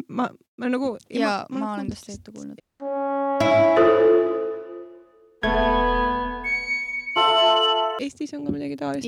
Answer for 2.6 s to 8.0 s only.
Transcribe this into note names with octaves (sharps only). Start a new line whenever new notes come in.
C#4
E4
F4 A4 C5
E1 A3 B3 G#6
C#7
F4 A4 E5 F#7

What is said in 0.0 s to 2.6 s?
ma, ma nagu. ja ma, ma olen ka seda juttu kuulnud.